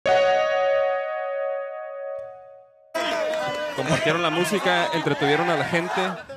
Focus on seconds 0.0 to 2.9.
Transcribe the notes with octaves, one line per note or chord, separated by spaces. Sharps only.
C#5 D#5 F#5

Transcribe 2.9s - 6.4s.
Compartieron la música, entretuvieron a la gente.